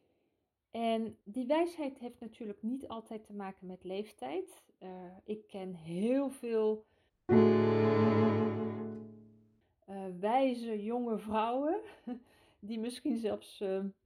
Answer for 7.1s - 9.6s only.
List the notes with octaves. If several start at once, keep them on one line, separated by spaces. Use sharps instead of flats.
A2 D3 G#3 A3 F#4